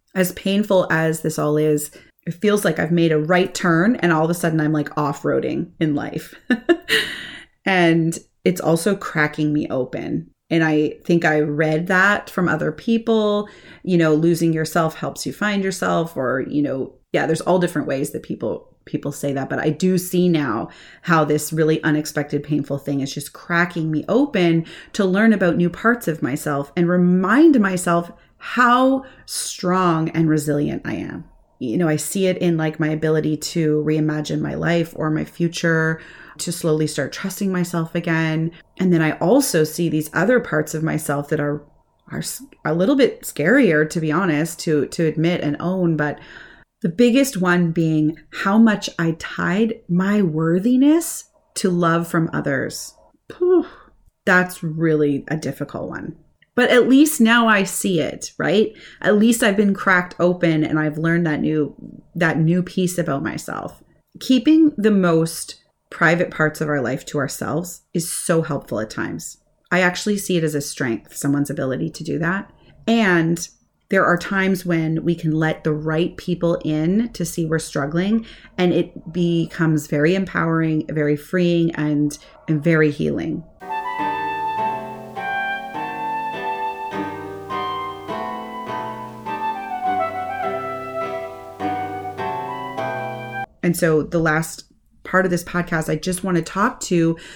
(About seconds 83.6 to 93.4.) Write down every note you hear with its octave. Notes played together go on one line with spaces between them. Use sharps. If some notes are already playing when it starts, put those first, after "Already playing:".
Already playing: F#3 B3 D#4 G4
A5
B5
G2 D#3 G3 D#4 A5
C3 F#3 A3 C4
F#3 A3 C4 G5
D#3 F#3 C4 A5
E3 G3 B3
G2 D#3 G3 D#4
G3 B3 D#4 C6
E3 A3 C4 F#4 B5
B2 A3 D#4 A4
G3 C4 D#4 G4 A5
A5
G5
F#5
G2 F#3 C4 F#5
E5
F#5
G5
F#5
C3 E3 G3 E5
G3 B3 E4
G2 D#3 G3 B3 F#5
C3 F#3 C4 A5
B5
B2 A3 E4 G5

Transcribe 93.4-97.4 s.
And so the last part of this podcast, I just want to talk to